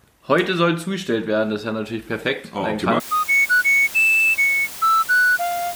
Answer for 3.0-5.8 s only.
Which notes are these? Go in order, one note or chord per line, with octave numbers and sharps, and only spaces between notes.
D#6
C#7
F#6
C#7
E7
C#7
E6
F#6
F5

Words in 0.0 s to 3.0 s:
heute soll zugestellt werden, das ist ja natürlich perfekt. Oh, dann optimal.